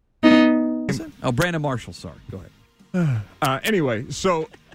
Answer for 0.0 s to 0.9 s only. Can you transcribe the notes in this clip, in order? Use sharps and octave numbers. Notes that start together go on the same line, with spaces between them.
B3 D#4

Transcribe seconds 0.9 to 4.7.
Was it? Oh, Brandon Marshall. Sorry. Go ahead. Uh, anyway, so